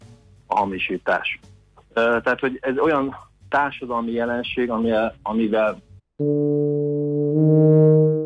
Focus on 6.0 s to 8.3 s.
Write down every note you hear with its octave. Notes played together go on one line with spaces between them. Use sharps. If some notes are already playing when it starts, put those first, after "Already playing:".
D3
D#3